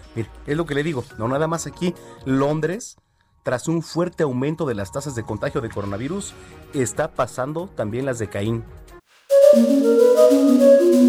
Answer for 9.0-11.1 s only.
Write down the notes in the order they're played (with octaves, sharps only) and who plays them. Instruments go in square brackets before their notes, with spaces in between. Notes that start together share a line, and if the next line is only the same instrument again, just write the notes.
[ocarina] C#5
D5
A#3
C#4
A#4
B4
D#5
C#4
B3
C#5
F4
B3